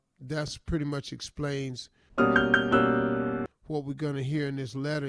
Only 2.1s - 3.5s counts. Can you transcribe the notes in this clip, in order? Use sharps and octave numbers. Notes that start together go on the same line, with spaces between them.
B2 G3 A#3 C#4 D#6 F6
F6 G6
F6 G6
B2 G3 A#3 C#4 E6 F#6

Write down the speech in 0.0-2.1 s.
that's pretty much explains